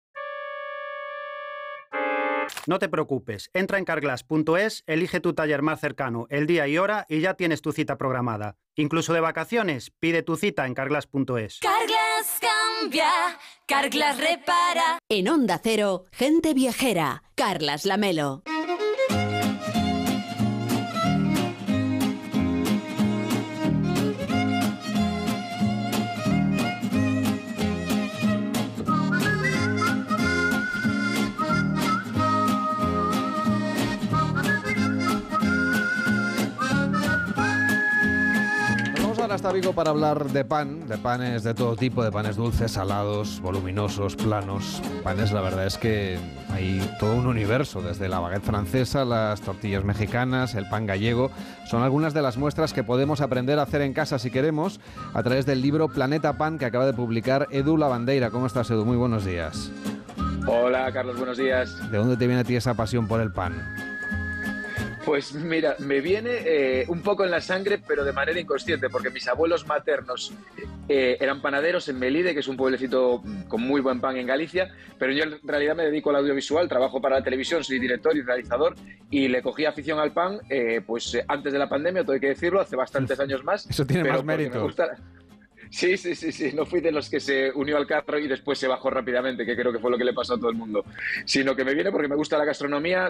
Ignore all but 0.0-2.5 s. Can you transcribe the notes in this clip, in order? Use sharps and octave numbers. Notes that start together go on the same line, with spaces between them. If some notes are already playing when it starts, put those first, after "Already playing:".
C#5 D5
C#4 D4 G#4 A4 C5 D5